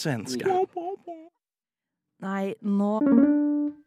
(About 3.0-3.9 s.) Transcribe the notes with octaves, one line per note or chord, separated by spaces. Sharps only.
D4
C#4
A#3
C#4
D4